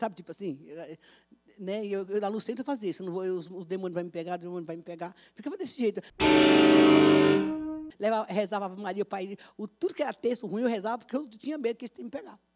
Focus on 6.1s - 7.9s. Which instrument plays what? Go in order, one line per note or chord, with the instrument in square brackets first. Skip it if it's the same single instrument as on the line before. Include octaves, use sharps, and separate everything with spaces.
[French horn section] A2 C#4 F#4 [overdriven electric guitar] G3 A4 [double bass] D#4